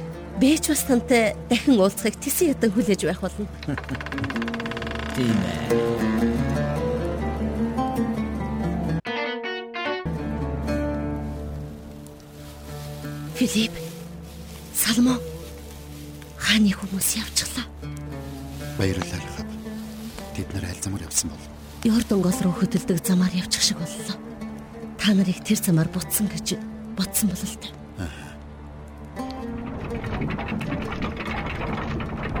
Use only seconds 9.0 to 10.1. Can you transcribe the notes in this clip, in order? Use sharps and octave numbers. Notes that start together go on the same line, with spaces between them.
A#3 B3
D4
B3
F#4
F4
D4 F#4